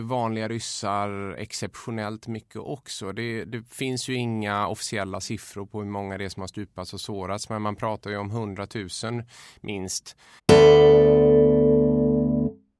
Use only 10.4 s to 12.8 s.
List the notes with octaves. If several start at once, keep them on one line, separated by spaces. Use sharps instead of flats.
D2 B3 A4 D5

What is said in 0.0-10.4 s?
vanliga ryssar exceptionellt mycket också. Det, det, finns ju inga officiella siffror på hur många det är som har stupats och sårats men man pratar ju om 100 000 minst